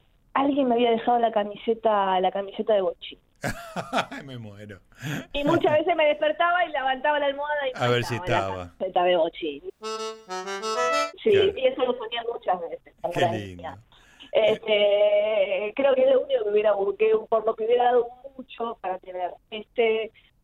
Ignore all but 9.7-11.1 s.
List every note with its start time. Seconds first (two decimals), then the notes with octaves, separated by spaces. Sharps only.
9.83 A3
9.98 A3
10.29 F#3
10.45 G3
10.61 A3
10.76 B3 E5
10.91 D4